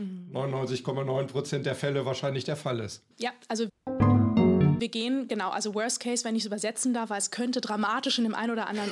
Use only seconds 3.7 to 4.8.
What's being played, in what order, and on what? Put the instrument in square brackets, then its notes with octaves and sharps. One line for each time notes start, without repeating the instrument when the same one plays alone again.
[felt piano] C4
[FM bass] G#2 [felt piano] D3 B3 C6
[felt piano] A2
[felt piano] F#2 F#3 G#3 [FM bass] A#3
[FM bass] D3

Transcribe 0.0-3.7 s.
99,9 Prozent der Fälle wahrscheinlich der Fall ist. Ja, also